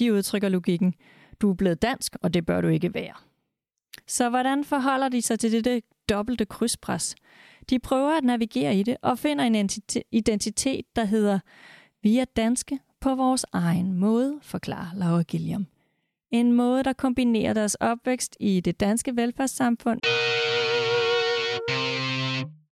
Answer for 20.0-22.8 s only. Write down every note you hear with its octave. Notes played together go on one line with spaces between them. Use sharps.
F#4 A#4 D#5
C3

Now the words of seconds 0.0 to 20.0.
de udtrykker logikken, du er blevet dansk, og det bør du ikke være. Så hvordan forholder de sig til dette dobbelte krydspres? De prøver at navigere i det og finder en identitet, der hedder, vi er danske på vores egen måde, forklarer Laura Gilliam. En måde, der kombinerer deres opvækst i det danske velfærdssamfund